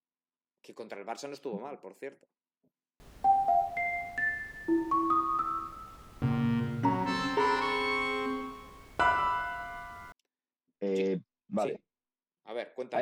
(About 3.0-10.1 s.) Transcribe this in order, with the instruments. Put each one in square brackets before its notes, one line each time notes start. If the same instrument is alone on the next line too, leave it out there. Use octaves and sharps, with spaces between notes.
[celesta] G5
F5
C7
A6
E4
C#6
D#6
E6
[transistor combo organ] A#2 [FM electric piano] C#3
[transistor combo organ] F#3 [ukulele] C#4 A#5
[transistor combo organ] C4 [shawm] A4
[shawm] D4 [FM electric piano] G#4 [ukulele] A#5 B5
[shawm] C#6
[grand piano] F5 B5 D6 E6 F#6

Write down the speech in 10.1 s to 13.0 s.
Eh, vale. A ver, cuéntame.